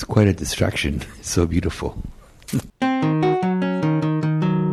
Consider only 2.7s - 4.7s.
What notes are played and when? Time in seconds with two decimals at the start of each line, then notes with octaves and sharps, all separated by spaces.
2.82 C4
3.02 D#3
3.23 F#4
3.43 F#3
3.62 C#4
3.83 D#3
4.02 D#3
4.23 D#3
4.42 F#3